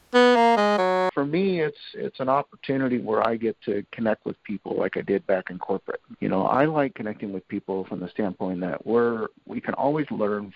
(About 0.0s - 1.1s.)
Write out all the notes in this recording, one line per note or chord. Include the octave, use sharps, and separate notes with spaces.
B3
A#3
G#3
F#3